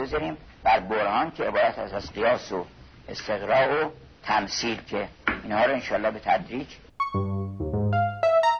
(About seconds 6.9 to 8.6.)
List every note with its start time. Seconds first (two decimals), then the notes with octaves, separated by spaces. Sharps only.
7.00 C#6
7.14 G2
7.60 D#2
7.73 G#2
7.93 F5
8.23 E5
8.43 A#5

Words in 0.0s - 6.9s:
بذاریم بر برهان که عبارت از از قیاس و استقراء و تمثیل که اینها رو انشالله به تدریج